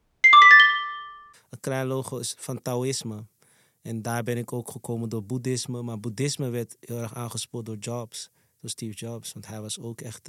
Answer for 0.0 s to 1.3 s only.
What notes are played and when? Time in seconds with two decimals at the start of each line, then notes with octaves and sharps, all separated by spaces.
0.24 C7
0.33 D6
0.42 B6
0.51 A6
0.60 G7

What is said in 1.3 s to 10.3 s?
een klein logo van Taoïsme. En daar ben ik ook gekomen door boeddhisme. Maar boeddhisme werd heel erg aangespoord door Jobs. Door Steve Jobs. Want hij was ook echt...